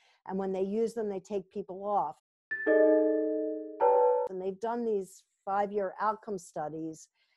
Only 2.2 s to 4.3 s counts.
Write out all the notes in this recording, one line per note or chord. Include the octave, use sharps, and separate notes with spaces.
A6
D#4 G#4 A4 D5 D#5
B4 C#5 D5 G5 A5 A#5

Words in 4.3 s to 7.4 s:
And they've done these five year outcome studies